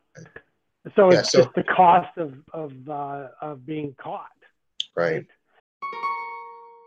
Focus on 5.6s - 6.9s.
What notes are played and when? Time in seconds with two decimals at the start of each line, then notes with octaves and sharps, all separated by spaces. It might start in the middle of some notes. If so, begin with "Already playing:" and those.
5.82 C#6
5.92 A#4
6.03 C#6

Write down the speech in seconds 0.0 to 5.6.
Right? So it's yeah, so, just the cost of of uh, of being caught. Right.